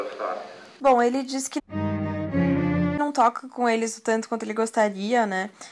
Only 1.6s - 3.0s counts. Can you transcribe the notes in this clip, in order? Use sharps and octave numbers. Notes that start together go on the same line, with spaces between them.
G2 D#3 G#3 D#4
D#4
F2 C#3 F3 C#4
D4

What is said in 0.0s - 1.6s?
of fun. Bom, ele disse que